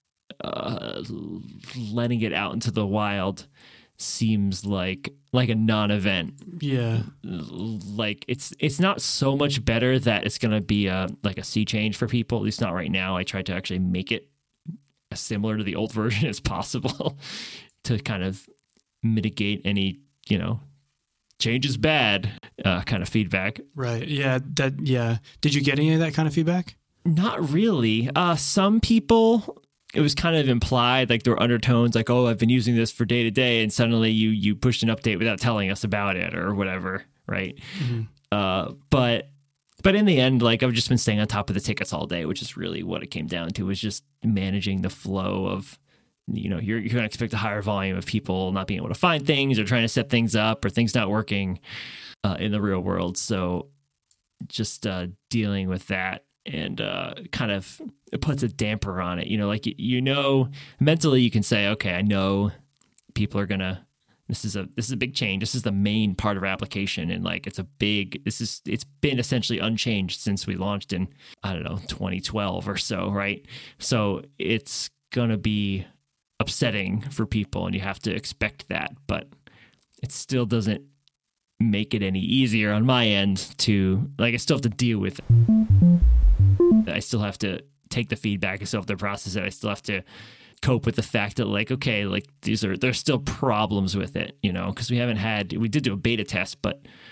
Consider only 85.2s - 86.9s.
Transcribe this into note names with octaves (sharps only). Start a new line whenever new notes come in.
A#2
A3
G2
F3
A#1
F#1
G2
F4
A3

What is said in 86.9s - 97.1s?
it. I still have to take the feedback. I still have to process it. I still have to cope with the fact that like okay, like these are there's still problems with it, you know, because we haven't had we did do a beta test, but